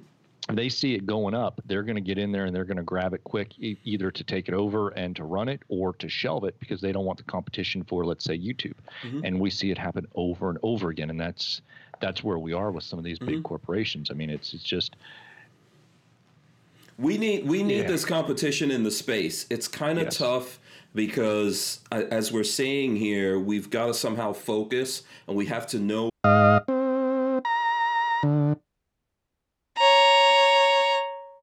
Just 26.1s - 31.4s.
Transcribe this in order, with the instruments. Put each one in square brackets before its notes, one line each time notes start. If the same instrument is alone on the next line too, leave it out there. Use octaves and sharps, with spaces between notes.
[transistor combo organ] G#2 D#5 F5
C4
A#5
D3
[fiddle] C#5 A#5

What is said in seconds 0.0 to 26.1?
They see it going up, they're going to get in there and they're going to grab it quick, e- either to take it over and to run it or to shelve it because they don't want the competition for, let's say, YouTube. Mm-hmm. And we see it happen over and over again, and that's that's where we are with some of these big mm-hmm. corporations. I mean, it's it's just we need we need yeah. this competition in the space. It's kind of yes. tough because as we're saying here, we've got to somehow focus and we have to know